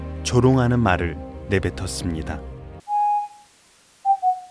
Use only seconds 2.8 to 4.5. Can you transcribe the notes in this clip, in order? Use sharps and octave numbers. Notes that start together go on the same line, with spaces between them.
G#5
G5
F#5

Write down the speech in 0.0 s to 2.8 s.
조롱하는 말을 내뱉었습니다.